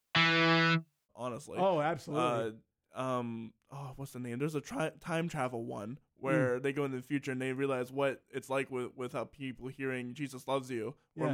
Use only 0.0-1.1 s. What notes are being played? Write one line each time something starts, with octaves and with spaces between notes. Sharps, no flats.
E3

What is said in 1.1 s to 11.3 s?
honestly. Oh, absolutely. Uh, um. Oh, what's the name? There's a tri- time travel one where they go into the future and they realize what it's like with with how people hearing Jesus loves you or Yeah.